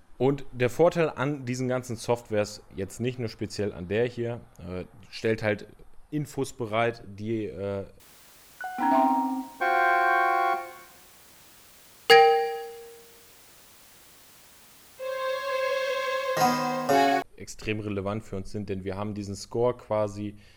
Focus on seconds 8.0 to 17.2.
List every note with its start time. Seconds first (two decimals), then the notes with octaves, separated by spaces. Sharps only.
8.61 F#5 F#6
8.78 B3 C#4 D#4 G5 A#5
8.91 C4 E5 G5 C6
9.61 F4 F#4 C5 G5 C#6
12.10 A#4 G5 G#6 A#6 D7
15.00 C5 C#5
16.37 D#3 B3
16.89 C#3 F#4 F#5 G#5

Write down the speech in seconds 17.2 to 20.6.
extrem relevant für uns sind, denn wir haben diesen Score quasi,